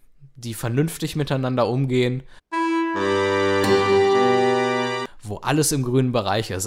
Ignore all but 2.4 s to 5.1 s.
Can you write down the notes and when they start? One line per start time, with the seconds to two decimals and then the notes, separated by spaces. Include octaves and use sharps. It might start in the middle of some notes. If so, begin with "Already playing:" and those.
2.53 E4
2.95 G2 A#5 B5 D6
3.64 G4
4.14 B2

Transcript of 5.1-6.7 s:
wo alles im grünen Bereich ist.